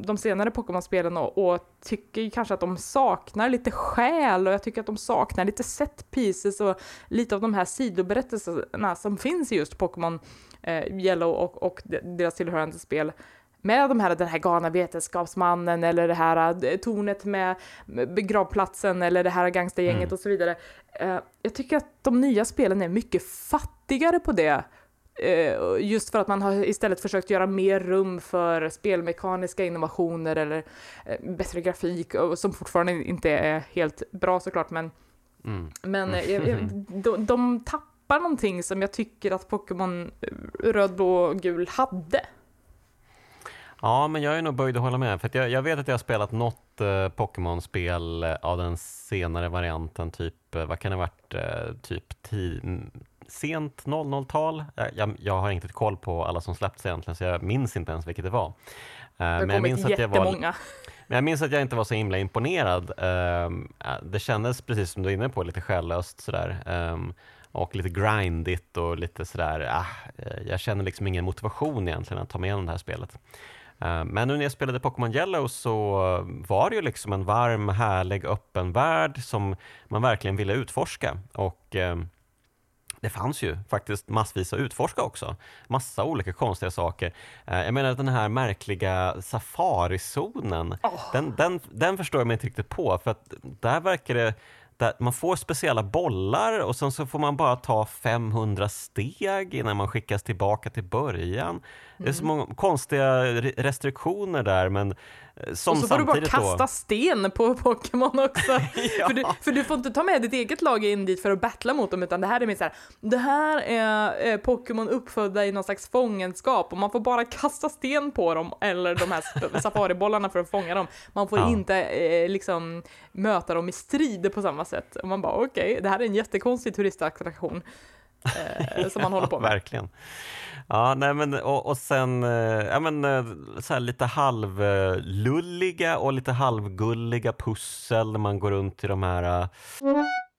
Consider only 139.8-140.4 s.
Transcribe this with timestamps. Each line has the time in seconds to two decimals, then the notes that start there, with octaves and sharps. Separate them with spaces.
139.83 C#4
139.92 D4
140.00 F#5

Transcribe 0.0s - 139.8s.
de senare Pokémon-spelen och, och, tycker kanske att de saknar lite själ och jag tycker att de saknar lite set pieces och lite av de här sidoberättelserna som finns i just Pokémon eh, Yellow och, och deras tillhörande spel med de här, den här galna vetenskapsmannen eller det här eh, tornet med begravplatsen eller det här gangstergänget mm. och så vidare. Uh, jag tycker att de nya spelen är mycket fattigare på det. Uh, just för att man har istället försökt göra mer rum för spelmekaniska innovationer eller bättre grafik, som fortfarande inte är helt bra såklart, men, mm. men de, de tappar någonting som jag tycker att Pokémon röd, blå, gul hade. Ja, men jag är nog böjd att hålla med. För jag, jag, vet att jag har spelat något eh, Pokémon-spel eh, av den senare varianten, typ, eh, vad kan det ha varit, eh, typ sent 00-tal. Eh, jag, jag, har inte koll på alla som släppts egentligen, så jag minns inte ens vilket det var. Det har men jag minns att jag var, men jag minns att jag inte var så himla imponerad. Ehm, det kändes precis som du är inne på, lite själlöst sådär. Ehm, och lite grindigt och lite sådär, ah, jag känner liksom ingen motivation egentligen att ta mig igenom det här spelet. Eh, men nu när jag spelade Pokémon Yellow så var det ju liksom en varm, härlig, öppen värld som man verkligen ville utforska. Och eh, det fanns ju faktiskt massvis att utforska också. Massa olika konstiga saker. Eh, jag menar den här märkliga safarizonen, oh. den, den, den förstår jag mig inte riktigt på för att där verkar det man får speciella bollar och sen så får man bara ta 500 steg innan man skickas tillbaka till början. Det är så mm. många konstiga restriktioner där men Eh, som och så får du bara kasta då... sten på Pokémon också. ja. för, du, för du får inte ta med ditt eget lag in dit för att battla mot dem, utan det här är mer så här, det här är Pokémon uppfödda i någon slags fångenskap och man får bara kasta sten på dem eller de här safaribollarna för att fånga dem. Man får ja. inte eh, liksom möta dem i strid på samma sätt. Och man bara okej, okay, det här är en jättekonstig turistattraktion. Eh, som man håller på med. Verkligen. Ja, nej men, och, och sen eh, ja, men, eh, så här lite halvlulliga och lite halvgulliga pussel när man går runt i de här